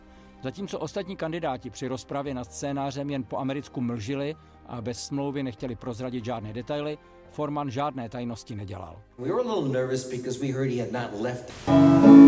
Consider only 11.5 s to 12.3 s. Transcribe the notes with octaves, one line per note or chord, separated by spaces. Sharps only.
F#2 C#3 E3
E3 A3 C#4